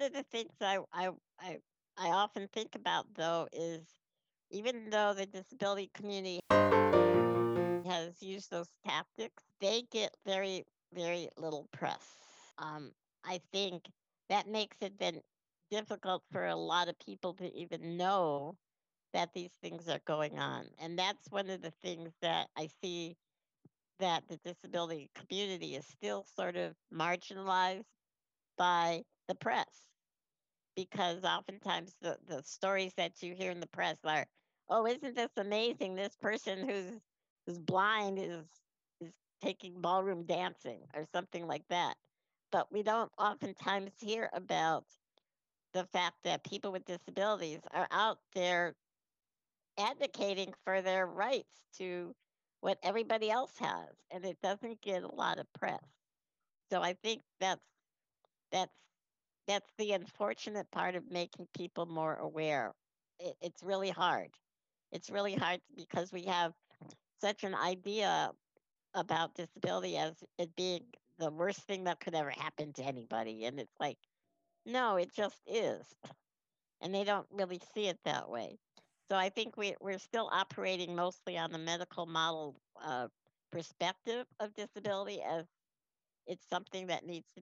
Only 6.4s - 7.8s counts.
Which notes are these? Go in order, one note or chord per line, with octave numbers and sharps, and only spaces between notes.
G2 C5 D#5
G2 A4 C5
F3 A#4 D5
A#2
A#2
F3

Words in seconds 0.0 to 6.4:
of the things I, I, I, I often think about though is even though the disability community